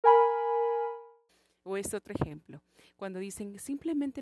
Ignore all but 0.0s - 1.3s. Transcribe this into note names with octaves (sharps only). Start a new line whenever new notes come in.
A#4 G#5 B5